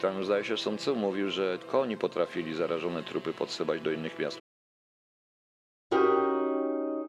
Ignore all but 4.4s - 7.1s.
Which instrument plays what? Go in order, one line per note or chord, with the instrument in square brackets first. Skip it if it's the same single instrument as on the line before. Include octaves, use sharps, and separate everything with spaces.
[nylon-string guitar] C#4 D#4 F#4 G4 A#4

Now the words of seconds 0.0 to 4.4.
Tam zdaje się Sun Tzu mówił, że koni potrafili zarażone trupy podsyłać do innych miast.